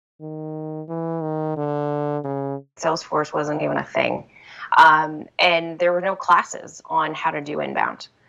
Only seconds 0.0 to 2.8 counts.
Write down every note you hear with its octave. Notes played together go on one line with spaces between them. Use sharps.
D#3
E3
D#3
D3
C#3